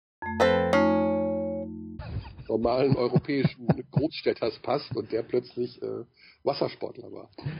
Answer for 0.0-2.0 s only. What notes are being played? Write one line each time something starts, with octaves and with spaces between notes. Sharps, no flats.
F2 A3
F3 C4 A4 B4
A3 C#4 D#4 F4